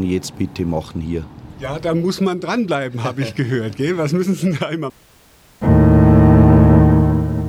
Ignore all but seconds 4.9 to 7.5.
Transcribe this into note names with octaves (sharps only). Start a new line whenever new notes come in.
D#2 A2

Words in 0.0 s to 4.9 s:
jetzt bitte machen hier. Ja, da muss man dranbleiben, habe ich gehört. Gell? Was müssen Sie da immer